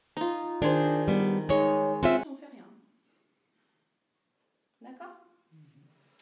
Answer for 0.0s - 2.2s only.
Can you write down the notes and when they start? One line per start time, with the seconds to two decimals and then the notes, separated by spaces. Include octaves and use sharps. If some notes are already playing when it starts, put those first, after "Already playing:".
0.17 D#4 F4
0.62 D#3 D4 G#4 C5
1.08 G3 B3
1.49 G#3 D#4 C#5
2.03 C4 C#4 F4 E5 F#5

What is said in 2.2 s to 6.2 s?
et on fait rien. D'accord?